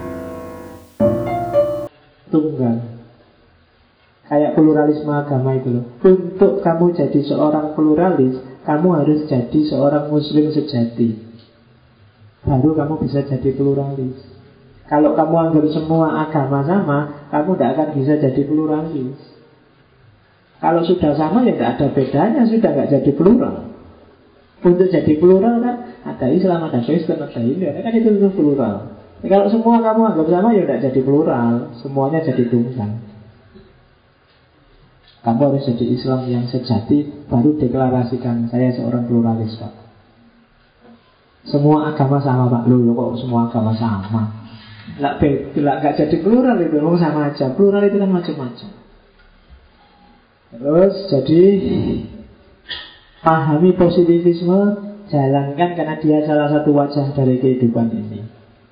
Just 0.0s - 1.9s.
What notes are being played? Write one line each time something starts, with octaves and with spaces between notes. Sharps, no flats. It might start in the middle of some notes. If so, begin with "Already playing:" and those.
Already playing: G1 F2 E3
B1 A2 F3 D5
F5
D5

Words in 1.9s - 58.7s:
tunggal. Kayak pluralisme agama itu loh Untuk kamu jadi seorang pluralis Kamu harus jadi seorang muslim sejati Baru kamu bisa jadi pluralis Kalau kamu anggap semua agama sama Kamu tidak akan bisa jadi pluralis. Kalau sudah sama ya tidak ada bedanya. Sudah nggak jadi plural. Untuk jadi plural kan Ada Islam, ada Kristen, ada Hindu. Kan itu, itu plural. Ya, Kalau semua kamu anggap sama ya tidak jadi plural. Semuanya jadi tunggal. Kamu harus jadi Islam yang sejati Baru deklarasikan saya seorang pluralis Pak. Semua agama sama Pak. Loh kok semua agama sama Lah, lah gak jadi plural itu. Oh, sama aja. Plural itu kan macam-macam. Terus jadi Pahami positivisme Jalankan karena dia salah satu wajah dari kehidupan ini.